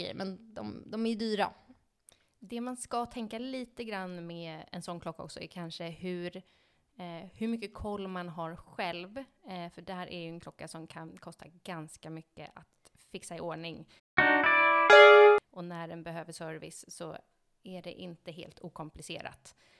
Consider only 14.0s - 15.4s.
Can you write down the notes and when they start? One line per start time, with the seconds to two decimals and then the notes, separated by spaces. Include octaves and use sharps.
14.18 D4 D#4 F#4
14.44 E4 D5
14.90 G#4 D5 F5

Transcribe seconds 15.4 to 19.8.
Och när den behöver service så är det inte helt okomplicerat.